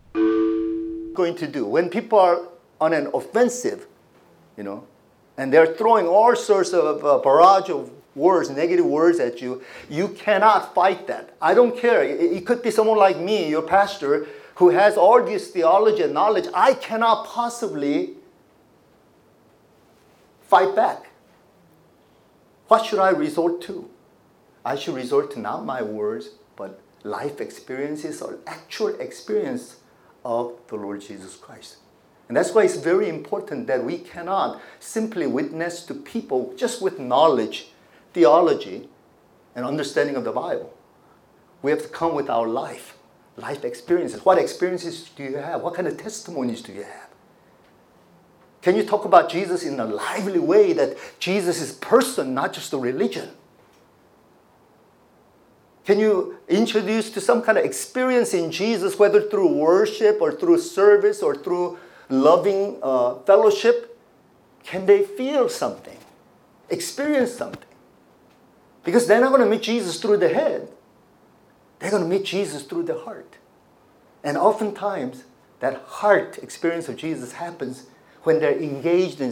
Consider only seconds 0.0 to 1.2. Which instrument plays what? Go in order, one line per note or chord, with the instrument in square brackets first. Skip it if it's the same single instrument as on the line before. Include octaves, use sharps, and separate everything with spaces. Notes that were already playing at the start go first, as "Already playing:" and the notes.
[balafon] E4 A4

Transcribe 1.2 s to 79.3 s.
going to do. When people are on an offensive, you know, and they're throwing all sorts of uh, barrage of words, negative words at you, you cannot fight that. I don't care. It, it could be someone like me, your pastor, who has all this theology and knowledge. I cannot possibly fight back. What should I resort to? I should resort to not my words, but life experiences or actual experience of the Lord Jesus Christ. And that's why it's very important that we cannot simply witness to people just with knowledge, theology, and understanding of the Bible. We have to come with our life, life experiences. What experiences do you have? What kind of testimonies do you have? Can you talk about Jesus in a lively way that Jesus is person, not just a religion? Can you introduce to some kind of experience in Jesus, whether through worship or through service or through loving uh, fellowship? Can they feel something, experience something? Because they're not going to meet Jesus through the head, they're going to meet Jesus through the heart. And oftentimes, that heart experience of Jesus happens when they're engaged in